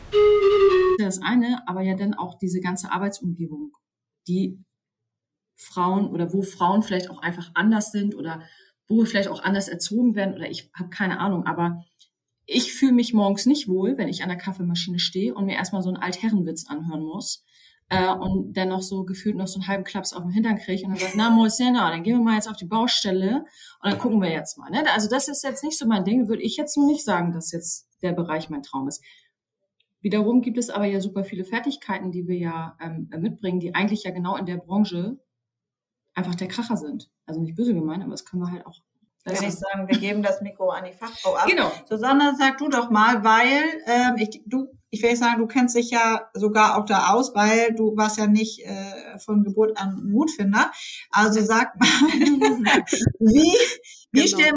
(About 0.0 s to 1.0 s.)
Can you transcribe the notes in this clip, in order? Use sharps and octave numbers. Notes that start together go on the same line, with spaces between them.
G#4
G4
G#4
G4
F#4